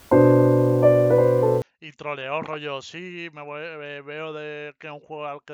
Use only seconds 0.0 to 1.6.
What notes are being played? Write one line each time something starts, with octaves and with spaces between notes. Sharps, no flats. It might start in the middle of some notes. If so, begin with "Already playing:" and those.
B2 B3 D4 C5
D5
B4
C5
A4